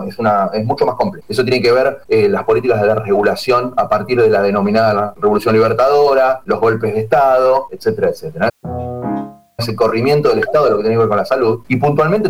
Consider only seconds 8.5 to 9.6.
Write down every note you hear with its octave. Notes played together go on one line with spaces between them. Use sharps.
F2 B2
C#3 F3 G#3 D#4